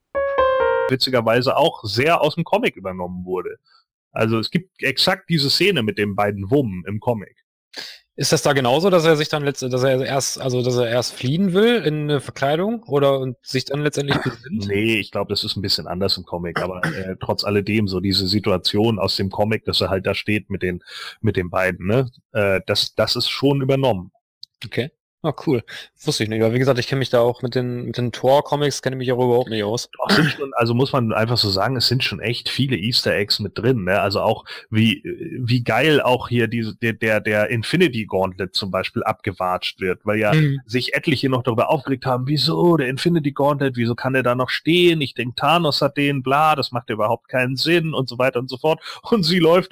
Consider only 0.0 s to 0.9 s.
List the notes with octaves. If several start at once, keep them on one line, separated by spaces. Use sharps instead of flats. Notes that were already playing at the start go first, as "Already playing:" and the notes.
C#5
C5
A#4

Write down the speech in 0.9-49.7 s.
witzigerweise auch sehr aus dem Comic übernommen wurde. Also es gibt exakt diese Szene mit den beiden Wummen im Comic. Ist das da genauso, dass er sich dann letzt, dass er erst, also dass er erst fliehen will in eine Verkleidung oder und sich dann letztendlich besinnt? Nee, ich glaube, das ist ein bisschen anders im Comic, aber äh, trotz alledem so diese Situation aus dem Comic, dass er halt da steht mit den mit den beiden, ne? Äh, das das ist schon übernommen. Okay. Ah, cool. Wusste ich nicht. Aber wie gesagt, ich kenne mich da auch mit den, mit den Tor-Comics, kenne mich auch überhaupt nicht aus. Schon, also muss man einfach so sagen, es sind schon echt viele Easter Eggs mit drin. Ne? Also auch wie, wie geil auch hier diese, der, der, der Infinity Gauntlet zum Beispiel abgewatscht wird, weil ja mhm. sich etliche noch darüber aufgeregt haben, wieso der Infinity Gauntlet, wieso kann der da noch stehen? Ich denke, Thanos hat den, bla, das macht überhaupt keinen Sinn und so weiter und so fort. Und sie läuft